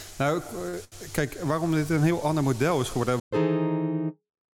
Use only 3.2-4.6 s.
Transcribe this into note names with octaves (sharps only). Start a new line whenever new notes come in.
D#3 E3 D#4 G#4 A4 C5